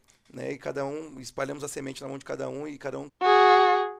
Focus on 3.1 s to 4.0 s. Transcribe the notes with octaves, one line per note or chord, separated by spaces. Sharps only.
F#4 G#4